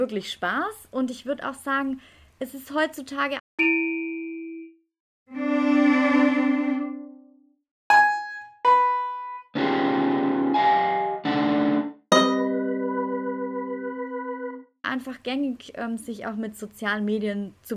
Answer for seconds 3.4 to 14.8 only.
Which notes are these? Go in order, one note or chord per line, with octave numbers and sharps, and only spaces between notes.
E4 D7 D#7 F7
C4 D4
G#5
B4
B3 C#4 D#4 F4 G4 G#4
G4 D#5 F5 G#5
A3 D4 D#4 D5 F#5 A5
G3 C4 B4 D#5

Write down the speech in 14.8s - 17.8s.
einfach gängig, ähm, sich auch mit sozialen Medien zu